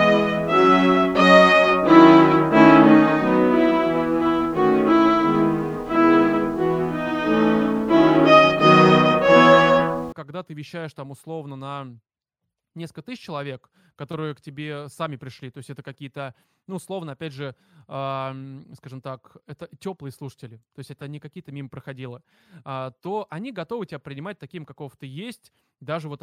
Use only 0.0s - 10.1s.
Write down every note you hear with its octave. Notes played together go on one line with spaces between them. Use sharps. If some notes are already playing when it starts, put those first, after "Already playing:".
Already playing: E3 G#3 B3 D#5
F#3 C#4 E5
F#3 C#4 D#5
D#3 F#3 C#4 E4
D#3 A3 C#4 E4
D#4
F#3 B3
E4
E3 B3
E4
D#3 A3 C#4 F#4
E4
D#3 G#3 B3
D#3 G#3 B3 E4
E3 B3 F#4
D#4
E3 A3 C#4
D#3 F#3 C#4 E4
D#5
D#3 F#3 B3 D#5
E3 B3 C#5